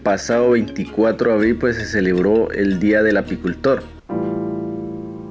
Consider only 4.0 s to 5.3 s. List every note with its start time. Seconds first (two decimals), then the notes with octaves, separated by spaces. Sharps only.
4.09 A2 E3 G3 F4